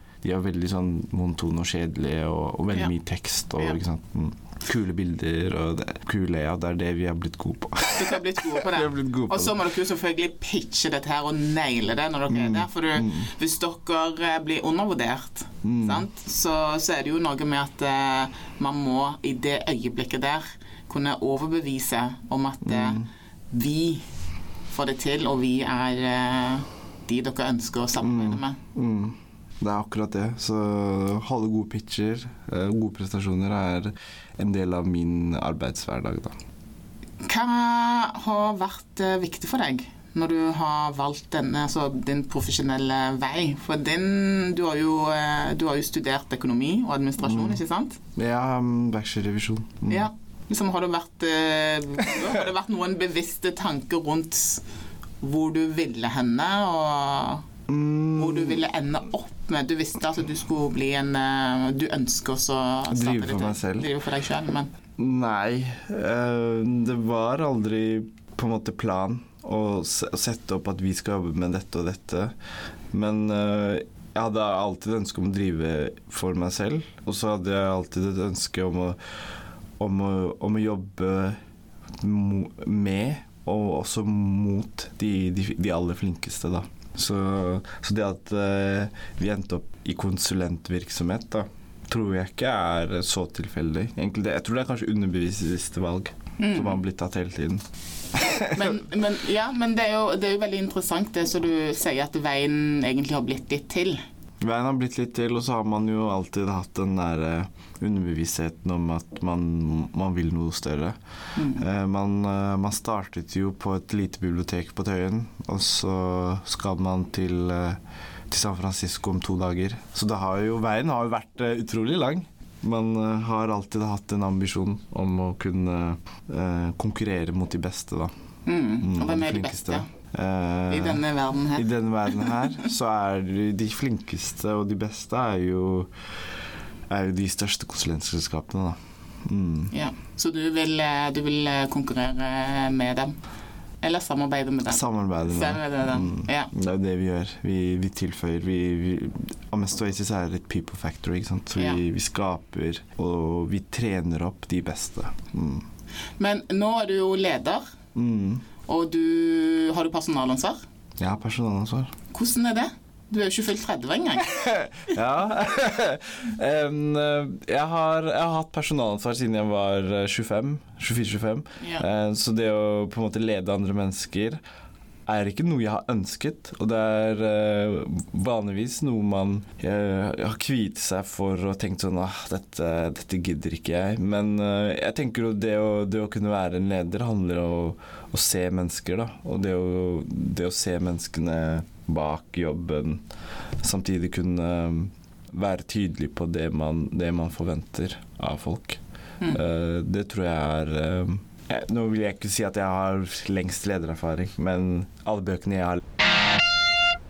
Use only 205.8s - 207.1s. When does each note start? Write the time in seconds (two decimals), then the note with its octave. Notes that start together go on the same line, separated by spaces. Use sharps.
206.00 G#2 F3
206.40 F5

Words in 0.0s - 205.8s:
de er veldig sånn montone og kjedelige, og, og veldig yeah. mye tekst. Og, yeah. ikke sant? Mm. Kule bilder og det, kule, ja, det er det vi har blitt gode på. Dere har blitt gode på det. gode på Og så må dere selvfølgelig pitche dette her og naile det når dere er der. For du, hvis dere eh, blir undervurdert, Mm. sant? Så, så er det jo noe med at uh, man må i det øyeblikket der kunne overbevise om at uh, Mm. vi får det til, og vi er uh, de dere ønsker å samarbeide med. Mm. Det er akkurat det. Så holde gode pitcher, eh, gode prestasjoner, er en del av min arbeidshverdag, da. Hva har vært eh, viktig for deg når du har valgt denne, altså din profesjonelle vei? For din, du har jo, eh, du har jo studert økonomi og administrasjon, ikke sant? Ja, mm, bachelorrevisjon. Mm. Ja. Liksom, har, det vært, har det vært noen bevisste tanker rundt hvor du ville henne, og Mm, hvor du ville ende opp med? Du visste at du skulle bli en eh, Du ønsker også å Drive for meg selv. Drive for deg sjøl, men Nei, eh, det var aldri på en måte plan å sette opp at vi skal jobbe med dette og dette. Men eh, jeg hadde alltid et ønske om å drive for meg selv. Og så hadde jeg alltid et ønske om å, om å, om å jobbe med, og også mot, de, de, de aller flinkeste, da. Så, så det at uh, vi endte opp i konsulentvirksomhet, da, tror jeg ikke er så tilfeldig. Egentlig jeg tror det er kanskje underbevisste valg som har blitt tatt hele tiden. men, men, ja, men det, er jo, det er jo veldig interessant det som du sier, at veien egentlig har blitt litt til. Veien har blitt litt til, og så har man jo alltid hatt den der eh, underbevisstheten om at man, man vil noe større. Eh, man, eh, man startet jo på et lite bibliotek på Tøyen, og så skal man til, eh, til San Francisco om to dager. Så det har jo, veien har jo vært eh, utrolig lang. Man har alltid hatt en ambisjon om å kunne eh, konkurrere mot de beste, da. Mm. Mm, Og hvem er de beste Eh, i denne verden her? i denne verden her, så er de, de flinkeste og de beste er jo, er jo de største konsulentselskapene, da. Mm. Ja. Så du vil, eh, du vil eh, konkurrere med dem? Eller samarbeide med dem? Samarbeide med Samarbeide med dem. Mm. Ja. Det er jo det vi gjør. Vi, vi tilføyer vi, vi, Amesto Oasis er et people factory. Ikke sant? Så vi, Ja. vi skaper og vi trener opp de beste. Mm. Men nå er du jo leder, Mm. og du har du personalansvar. Jeg har personalansvar. Hvordan er det? Du er jo ikke fylt 30 engang. Ja. Eh, jeg, har, jeg har hatt personalansvar siden jeg var eh, 25. 24-25. Ja. Uh, Så det å på en måte lede andre mennesker er ikke noe jeg har ønsket, og det er uh, vanligvis noe man uh, har kviet seg for og tenkt sånn ah, dette, dette gidder ikke jeg. Men uh, jeg tenker jo det å, det å kunne være en leder handler om å, å se mennesker, da. Og det å, det å se menneskene bak jobben, samtidig kunne eh, være tydelig på det man, det man forventer av folk. Mm. Eh, det tror jeg er eh, Nå vil jeg ikke si at jeg har lengst ledererfaring, men alle bøkene jeg har